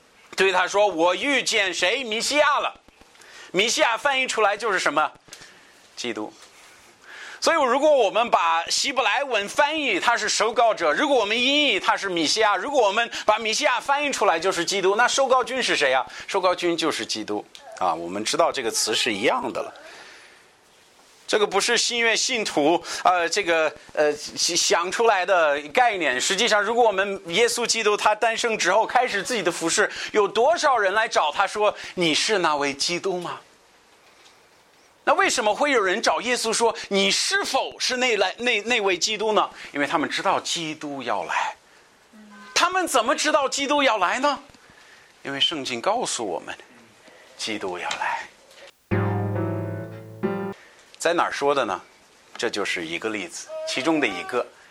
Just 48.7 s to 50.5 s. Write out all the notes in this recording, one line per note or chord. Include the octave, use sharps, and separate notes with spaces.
G#2 F3 G3
E3 F#3
A2
F3 G3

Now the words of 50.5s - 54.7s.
在哪儿说的呢？这就是一个例子，其中的一个。